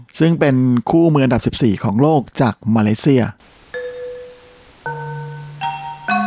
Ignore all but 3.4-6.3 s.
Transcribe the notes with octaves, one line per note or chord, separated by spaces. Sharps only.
B4
D3
G5 A#5
G#3 F#5 C#6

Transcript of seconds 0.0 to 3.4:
ซึ่งเป็น คู่มืออันดับ 14 ของโลกจากมาเลเซีย